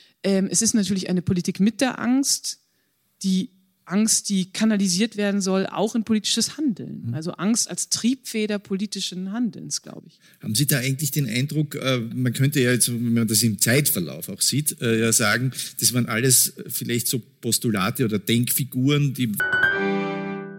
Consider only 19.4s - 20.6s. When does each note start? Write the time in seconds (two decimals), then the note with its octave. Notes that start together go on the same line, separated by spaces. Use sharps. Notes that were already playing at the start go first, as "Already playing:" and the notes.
Already playing: F#6
19.53 F#6
19.63 G6
19.73 E3 G3 D4 G4